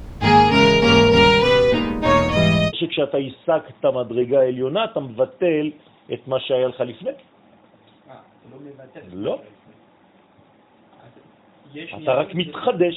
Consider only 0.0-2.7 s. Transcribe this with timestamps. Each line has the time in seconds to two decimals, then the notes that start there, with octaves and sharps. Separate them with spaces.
0.21 G#2 D#3 A#3 G#4
0.51 C#3 E3 G#3 A#4
0.82 G#2 E3 G3 A#3 C#4 A#4
1.12 D#2 C#3 G3 A#4
1.42 B2 G3 B3 B4
1.72 A#2 G#3 B3 D#4
2.02 E2 B2 A#3 D#4 C#5
2.32 G#2 E3 G3 D#5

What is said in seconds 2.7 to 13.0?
שכשאתה השגת מדרגה עליונה, אתה מבטל את מה שהיה לך לפני. אה, לא מבטל. לא. אתה רק מתחדש